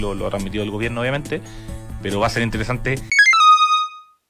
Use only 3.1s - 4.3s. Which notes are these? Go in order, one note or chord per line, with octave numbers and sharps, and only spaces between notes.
C#7
G#6
C7
E6
D#6